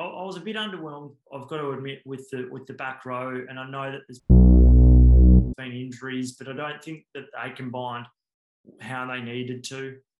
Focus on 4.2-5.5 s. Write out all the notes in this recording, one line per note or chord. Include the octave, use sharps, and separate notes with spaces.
B1